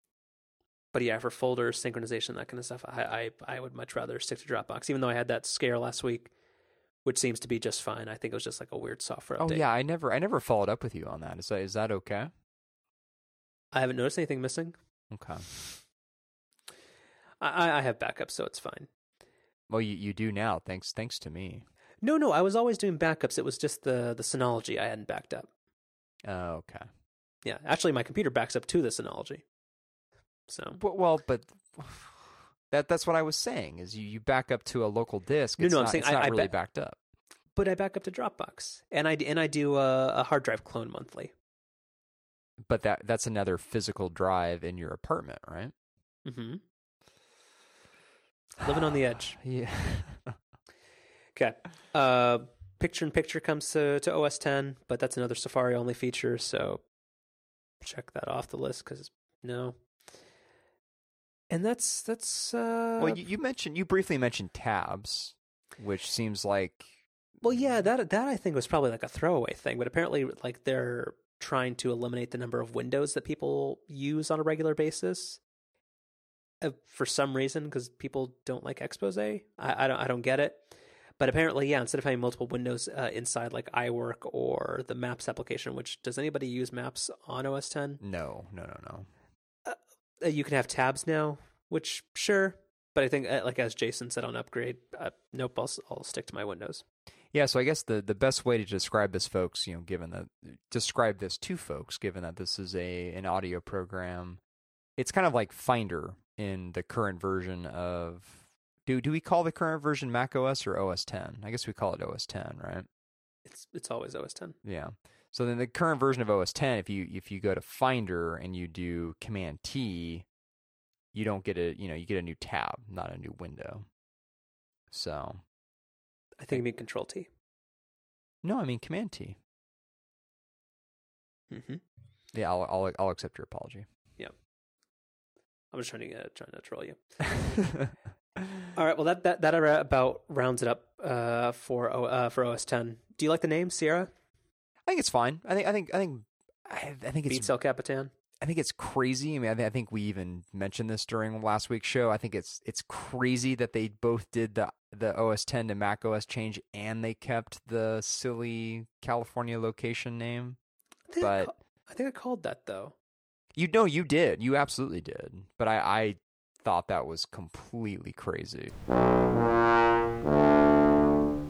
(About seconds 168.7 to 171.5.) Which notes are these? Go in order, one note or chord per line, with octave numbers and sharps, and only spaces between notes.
B1
A#2
D2